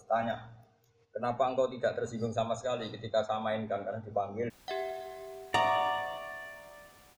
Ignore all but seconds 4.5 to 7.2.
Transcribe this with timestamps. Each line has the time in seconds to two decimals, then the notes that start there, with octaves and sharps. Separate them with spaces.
4.68 G4 E5 F#5
5.54 D5 E5 F#5 A#5 C#6 D#6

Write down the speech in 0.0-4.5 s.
tanya Kenapa engkau tidak tersinggung sama sekali ketika saya mainkan? Karena dipanggil